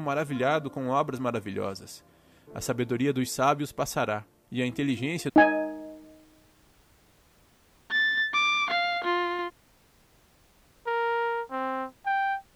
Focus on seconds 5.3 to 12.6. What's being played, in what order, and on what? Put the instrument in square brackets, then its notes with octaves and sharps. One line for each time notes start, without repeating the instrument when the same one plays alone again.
[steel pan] D#4 G#5
[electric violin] A6
D6
F5
F4
[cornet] A#4
C4
G5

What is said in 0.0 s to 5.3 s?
maravilhado com obras maravilhosas. A sabedoria dos sábios passará, e a inteligência